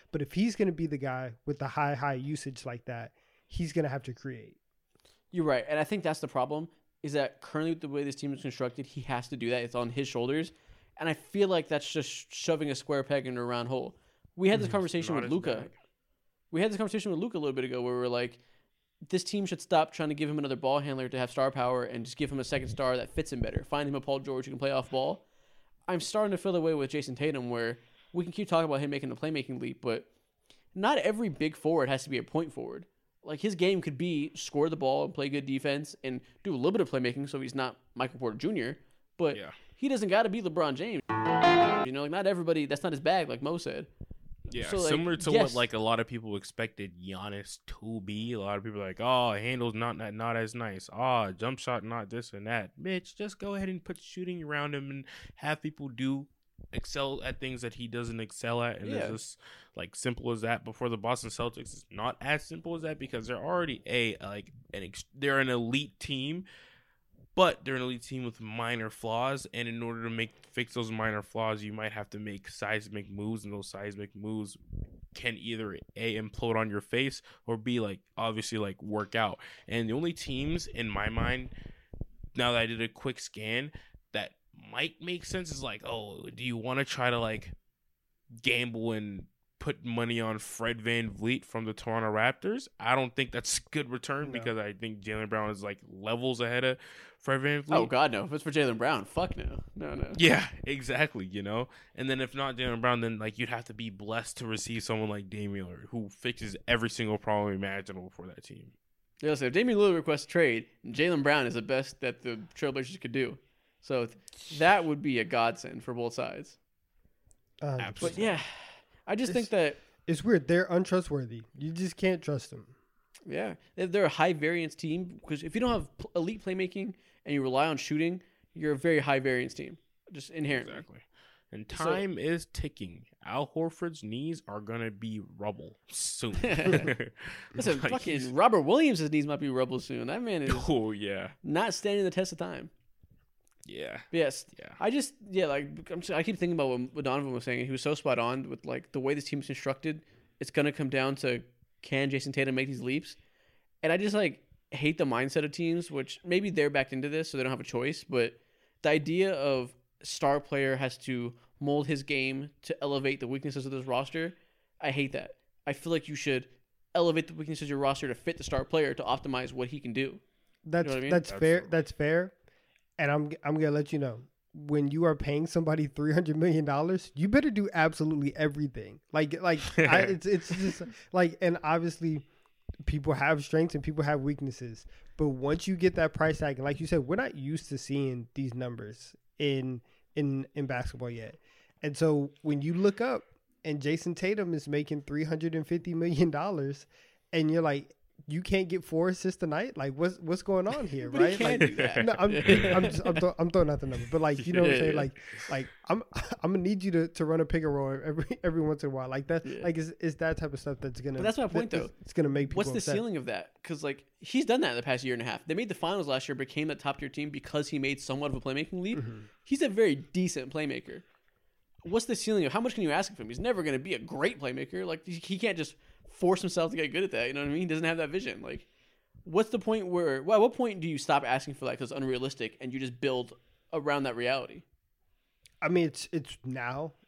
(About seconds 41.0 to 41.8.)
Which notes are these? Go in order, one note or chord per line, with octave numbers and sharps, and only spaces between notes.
A2
E3 B3
D3 F4
G#3 C4 F4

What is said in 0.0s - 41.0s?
But if he's going to be the guy with the high high usage like that, he's going to have to create. You're right, and I think that's the problem. Is that currently with the way this team is constructed, he has to do that. It's on his shoulders, and I feel like that's just shoving a square peg into a round hole. We had this conversation with Luka. We had this conversation with Luka a little bit ago, where we were like, this team should stop trying to give him another ball handler to have star power and just give him a second star that fits him better. Find him a Paul George who can play off ball. I'm starting to feel the way with Jayson Tatum where we can keep talking about him making the playmaking leap, but not every big forward has to be a point forward. Like his game could be score the ball and play good defense and do a little bit of playmaking so he's not Michael Porter Jr. But Yeah. he doesn't got to be LeBron James.